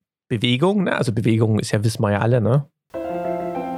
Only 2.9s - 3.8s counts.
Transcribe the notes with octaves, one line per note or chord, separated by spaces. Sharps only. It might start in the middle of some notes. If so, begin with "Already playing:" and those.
E4 C5
F5
F3
F5
F3 E5
F3 E5
C4 G5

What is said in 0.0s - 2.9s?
Bewegung, ne? also Bewegung ist ja, wissen wir ja alle, ne?